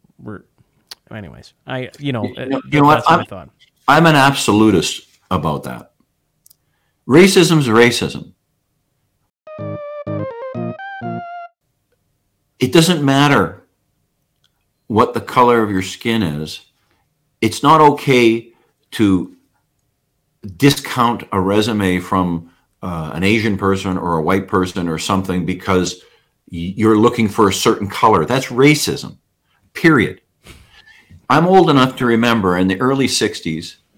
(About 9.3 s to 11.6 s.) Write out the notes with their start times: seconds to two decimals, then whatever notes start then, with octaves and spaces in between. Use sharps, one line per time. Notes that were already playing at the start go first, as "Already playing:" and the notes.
9.47 D#5
9.58 G#2 D#3 D5
10.07 G#2 D#3 D5
10.19 C5
10.31 A#4
10.42 C5
10.54 A#2 F3 D#5
10.79 G5
11.02 A#2 F3 F5